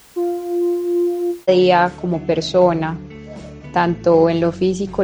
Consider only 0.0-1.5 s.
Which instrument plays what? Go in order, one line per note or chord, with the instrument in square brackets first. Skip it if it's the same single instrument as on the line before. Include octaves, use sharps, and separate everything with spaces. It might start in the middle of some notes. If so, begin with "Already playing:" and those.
[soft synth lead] F4